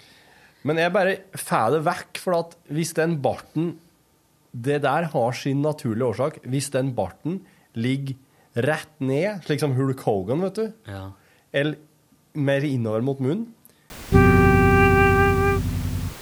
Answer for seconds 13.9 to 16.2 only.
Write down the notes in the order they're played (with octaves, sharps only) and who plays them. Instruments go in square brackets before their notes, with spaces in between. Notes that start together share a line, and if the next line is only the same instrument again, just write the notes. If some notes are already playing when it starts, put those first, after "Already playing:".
[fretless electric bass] G1 F2 B2 [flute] G4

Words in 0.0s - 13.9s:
Men jeg bare får det vekk, for at hvis den barten Det der har sin naturlige årsak. Hvis den barten ligger rett ned, slik som Hulk Hogan, vet du, Ja. eller mer innover mot munnen,